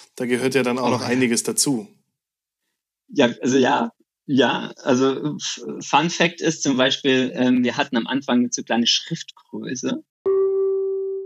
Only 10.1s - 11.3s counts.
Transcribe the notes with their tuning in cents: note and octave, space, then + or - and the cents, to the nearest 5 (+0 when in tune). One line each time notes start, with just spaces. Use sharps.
G4 -20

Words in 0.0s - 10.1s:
Da gehört ja dann auch oh, noch einiges dazu. Ja, also ja, ja, also Fun Fact ist zum Beispiel, ähm, wir hatten am Anfang eine zu kleine Schriftgröße.